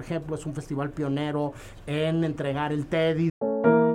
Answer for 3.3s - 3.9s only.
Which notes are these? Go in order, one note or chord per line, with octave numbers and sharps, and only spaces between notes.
A3 C#4
E3 A#3 A#4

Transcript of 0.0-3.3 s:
ejemplo es un festival pionero en entregar el Teddy